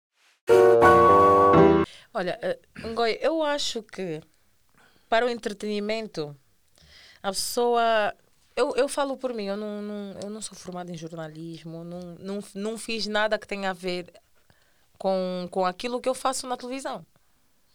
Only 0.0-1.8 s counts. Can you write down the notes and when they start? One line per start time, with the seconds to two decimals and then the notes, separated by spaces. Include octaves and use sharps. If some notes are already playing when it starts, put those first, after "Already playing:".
0.49 A#2 F#4 A#4
0.82 F2 F#5 C#6 F#6
1.08 G2
1.53 E2 G3